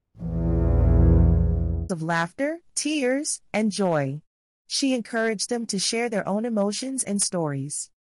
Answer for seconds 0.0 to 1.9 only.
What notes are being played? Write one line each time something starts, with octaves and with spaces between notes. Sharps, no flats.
A#1 E2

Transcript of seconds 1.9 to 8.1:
of laughter, tears, and joy. She encouraged them to share their own emotions and stories.